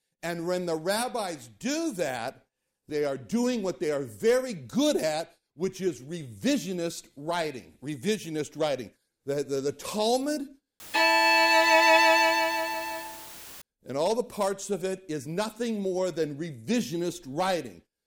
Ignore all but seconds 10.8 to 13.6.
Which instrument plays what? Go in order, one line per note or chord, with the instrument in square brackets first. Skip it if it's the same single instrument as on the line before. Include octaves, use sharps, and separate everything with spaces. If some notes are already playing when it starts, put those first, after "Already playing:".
[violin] E4 A5